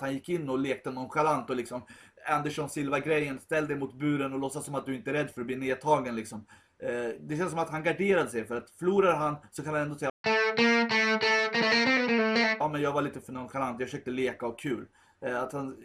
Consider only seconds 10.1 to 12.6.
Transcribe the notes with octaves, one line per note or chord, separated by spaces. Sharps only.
A3
A#3
A3
A3
A#3
A3
A#3
C4
B3
A#3
A3
A#3
A3